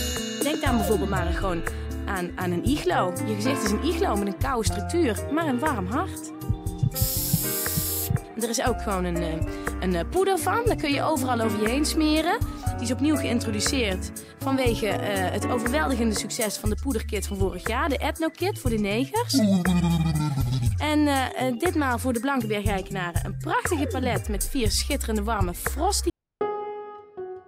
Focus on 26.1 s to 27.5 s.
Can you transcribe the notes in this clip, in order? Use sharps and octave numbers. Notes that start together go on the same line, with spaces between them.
G#4
F#4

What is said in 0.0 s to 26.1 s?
Denk dan bijvoorbeeld maar gewoon aan, aan een iglo. Je gezicht is een iglo met een koude structuur, maar een warm hart. Er is ook gewoon een, eh, een eh, poeder van. Daar kun je overal over je heen smeren. Die is opnieuw geïntroduceerd vanwege uh, het overweldigende succes van de poederkit van vorig jaar. De Ethno-kit voor de negers. En uh, ditmaal voor de blanke bergijkenaren een prachtige palet met vier schitterende warme frosty